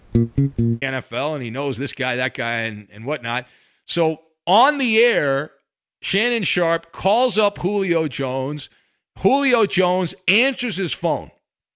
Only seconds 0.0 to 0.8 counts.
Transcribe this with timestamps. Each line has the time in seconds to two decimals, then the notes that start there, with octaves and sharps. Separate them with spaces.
0.15 A#2
0.38 C#3
0.58 A#2